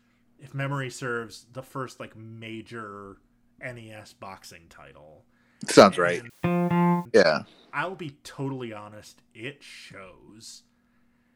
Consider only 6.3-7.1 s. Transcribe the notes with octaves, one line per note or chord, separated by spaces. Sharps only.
F3
F3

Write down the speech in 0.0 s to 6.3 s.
if memory serves the first like major nes boxing title Sounds right.